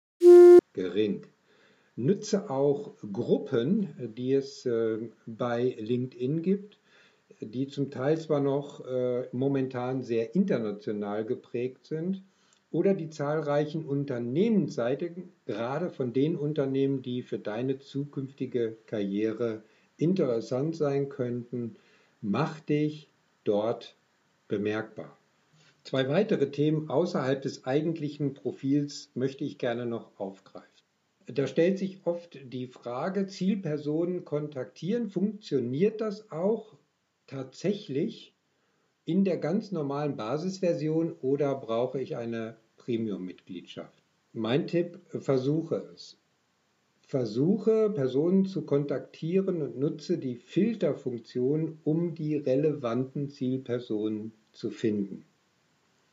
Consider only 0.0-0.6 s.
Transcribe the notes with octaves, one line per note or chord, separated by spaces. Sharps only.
F4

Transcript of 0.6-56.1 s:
gering. Nütze auch Gruppen, die es äh, bei LinkedIn gibt, die zum Teil zwar noch äh, momentan sehr international geprägt sind, oder die zahlreichen Unternehmensseiten, gerade von den Unternehmen, die für deine zukünftige Karriere interessant sein könnten, mach dich dort bemerkbar. Zwei weitere Themen außerhalb des eigentlichen Profils möchte ich gerne noch aufgreifen. Da stellt sich oft die Frage, Zielpersonen kontaktieren, funktioniert das auch tatsächlich in der ganz normalen Basisversion oder brauche ich eine Premium-Mitgliedschaft? Mein Tipp, versuche es. Versuche Personen zu kontaktieren und nutze die Filterfunktion, um die relevanten Zielpersonen zu finden.